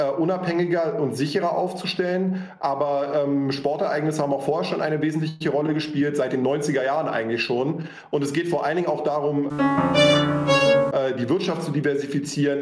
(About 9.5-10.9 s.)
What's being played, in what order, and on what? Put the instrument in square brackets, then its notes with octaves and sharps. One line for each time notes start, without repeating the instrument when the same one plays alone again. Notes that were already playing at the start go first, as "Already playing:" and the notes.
Already playing: [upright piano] D3
C#4
F2
[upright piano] D3 [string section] D5
[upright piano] D3
D3
[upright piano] C#3 [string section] C#5
[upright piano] A#3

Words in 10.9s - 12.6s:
äh, die Wirtschaft zu diversifizieren,